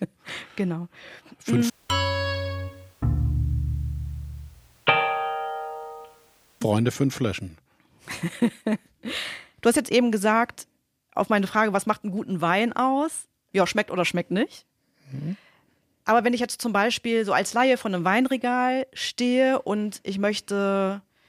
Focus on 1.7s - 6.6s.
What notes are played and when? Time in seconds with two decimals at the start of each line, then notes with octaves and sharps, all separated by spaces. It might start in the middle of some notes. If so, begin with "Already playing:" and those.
1.90 F#2 C#5 B5 E6 G7
3.02 A1 D2 A#2 D3
4.88 A#4 C#5 D#5 G5 A5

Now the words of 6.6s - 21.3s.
Freunde, fünf Flaschen. du hast jetzt eben gesagt, auf meine Frage, was macht einen guten Wein aus? Ja, schmeckt oder schmeckt nicht. Mhm. Aber wenn ich jetzt zum Beispiel so als Laie von einem Weinregal stehe und ich möchte